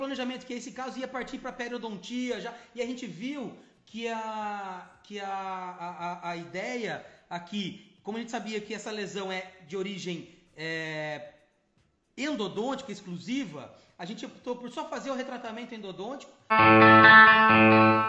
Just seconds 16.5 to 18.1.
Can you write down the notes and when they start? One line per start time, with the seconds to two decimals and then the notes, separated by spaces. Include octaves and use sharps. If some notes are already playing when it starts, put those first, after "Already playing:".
Already playing: A3
16.59 A2
16.82 A3
17.04 A3
17.27 A3
17.50 A2
17.72 A3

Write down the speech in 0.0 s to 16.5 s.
planejamento, que esse caso ia partir para periodontia já, e a gente viu que a, que a, a, a- ideia aqui, como a gente sabia que essa lesão é de origem é, endodôntica exclusiva, a gente optou por só fazer o retratamento endodôntico